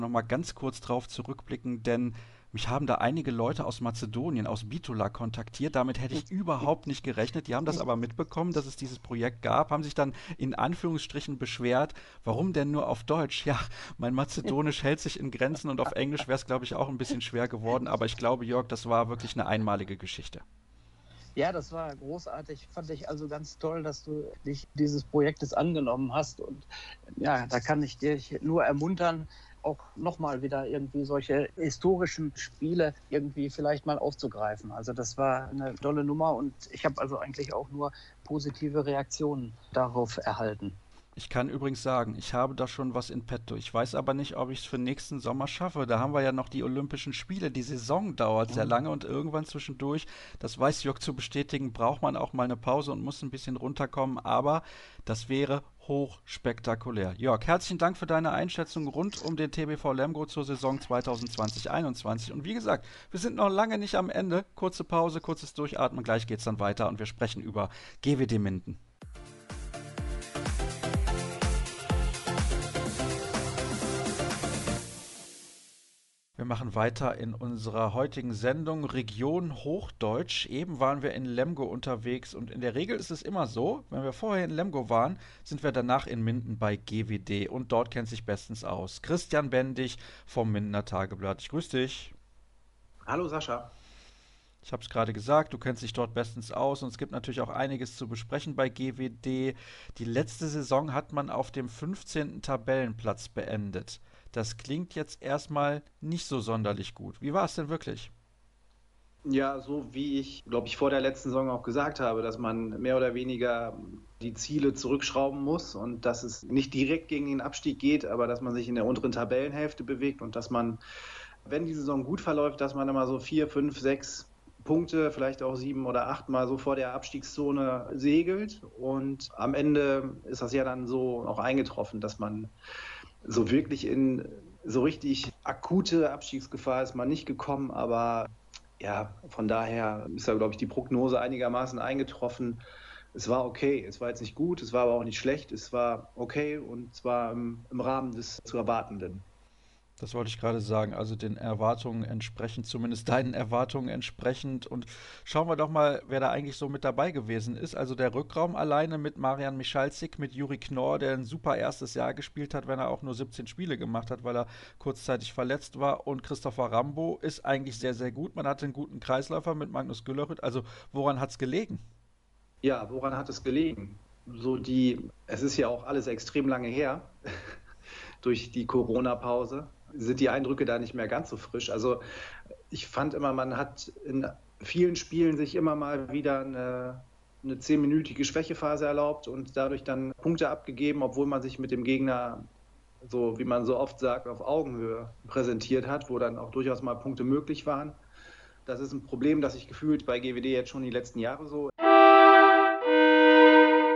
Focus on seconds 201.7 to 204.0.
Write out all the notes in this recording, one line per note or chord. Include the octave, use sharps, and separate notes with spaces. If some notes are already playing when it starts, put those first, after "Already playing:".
E4 G4
D#4 B4